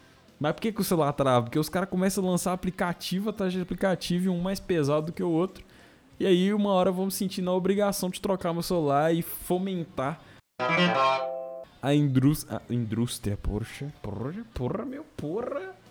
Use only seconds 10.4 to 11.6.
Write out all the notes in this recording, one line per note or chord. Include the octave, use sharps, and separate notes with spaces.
B2
E3
F3
A2
C3